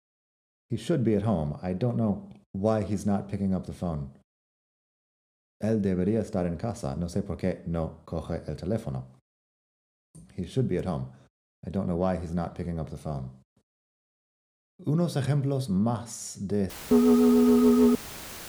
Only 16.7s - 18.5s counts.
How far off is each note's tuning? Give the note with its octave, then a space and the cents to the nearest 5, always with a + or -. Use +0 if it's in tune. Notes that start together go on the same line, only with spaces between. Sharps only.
B3 -20 G#4 +20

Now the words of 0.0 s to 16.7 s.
He should be at home. I don't know why he's not picking up the phone. Él debería estar en casa. No sé por qué no coge el teléfono. He should be at home. I don't know why he's not picking up the phone. Unos ejemplos más de